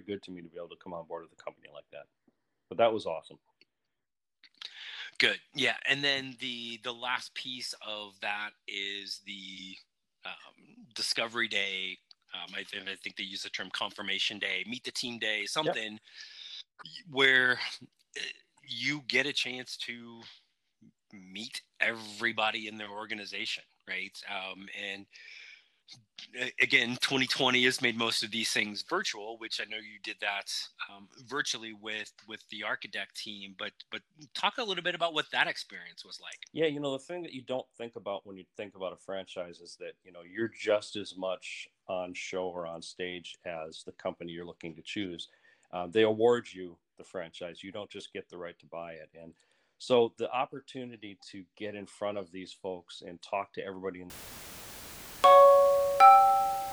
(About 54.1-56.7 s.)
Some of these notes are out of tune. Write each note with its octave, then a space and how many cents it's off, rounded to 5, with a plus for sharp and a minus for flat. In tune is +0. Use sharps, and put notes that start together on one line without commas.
C#5 +20 F#5 -15 C#6 +0
G5 +0 E6 +5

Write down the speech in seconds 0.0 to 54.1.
good to me to be able to come on board with a company like that. But that was awesome. Good, yeah. And then the the last piece of that is the um, discovery day. Um, I, I, think they use the term confirmation day, meet the team day, something yep. where uh, you get a chance to meet everybody in their organization right? Um, and again, 2020 has made most of these things virtual, which I know you did that um, virtually with with the Archadeck team. But but talk a little bit about what that experience was like. Yeah, you know, the thing that you don't think about when you think about a franchise is that you know you're just as much on show or on stage as the company you're looking to choose. Um, they award you the franchise. You don't just get the right to buy it, and so the opportunity to get in front of these folks and talk to everybody in